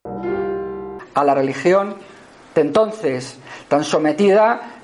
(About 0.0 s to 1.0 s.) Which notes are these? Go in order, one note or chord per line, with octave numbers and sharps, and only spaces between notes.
C2
F4
G4